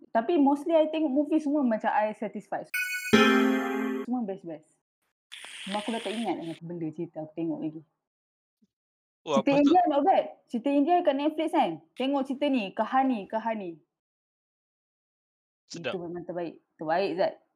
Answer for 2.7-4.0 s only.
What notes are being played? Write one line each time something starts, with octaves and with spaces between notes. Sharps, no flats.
F#6 C#7 D#7
A3 A#3 C4 G4 G#4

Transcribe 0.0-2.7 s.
Tapi mostly I tengok movie semua macam I satisfied.